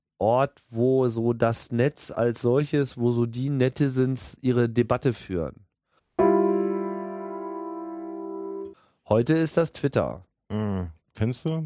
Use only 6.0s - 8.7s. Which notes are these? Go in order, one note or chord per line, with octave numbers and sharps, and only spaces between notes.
G3 E4 F4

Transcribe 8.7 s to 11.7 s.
Heute ist das Twitter. Mhm. Findest du?